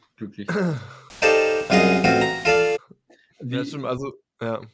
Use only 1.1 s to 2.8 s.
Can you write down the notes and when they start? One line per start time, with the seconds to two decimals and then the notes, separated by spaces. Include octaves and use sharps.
1.22 D#4 G4 A4 C5 D5 F5
1.70 C2 F#2 F4 G#4 D#5 F5
2.04 A1 C4 F4 F#4
2.21 A#5
2.45 F4 A4 D5 F5